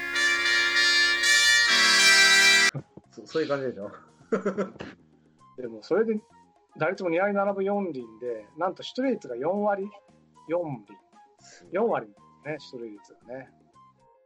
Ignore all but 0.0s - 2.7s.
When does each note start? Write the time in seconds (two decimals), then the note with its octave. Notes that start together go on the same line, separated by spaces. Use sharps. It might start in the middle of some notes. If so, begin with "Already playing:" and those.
Already playing: C#4 F4
0.14 A#4 D5
0.45 A#4 D5
0.76 A#4 D5
1.22 A#4 D5
1.68 G3 A#3 E4 G4 C#5 E5
1.99 E5 G5
2.30 E5 G5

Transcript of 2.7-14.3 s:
そうそういう感じでしょ。でも、それで、打率も2割7分4厘で、なんと出塁率が4割 4厘。4割 ね、出塁率がね。